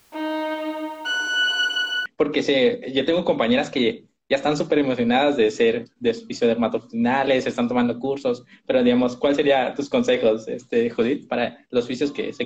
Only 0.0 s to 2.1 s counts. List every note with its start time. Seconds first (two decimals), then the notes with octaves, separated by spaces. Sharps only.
0.13 D#4
1.05 F#6